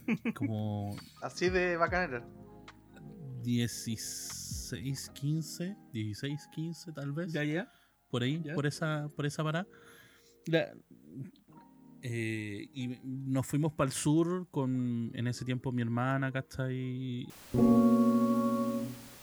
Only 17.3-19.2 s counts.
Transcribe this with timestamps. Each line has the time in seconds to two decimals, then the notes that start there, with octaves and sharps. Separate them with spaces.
17.54 B2 A#3 C#4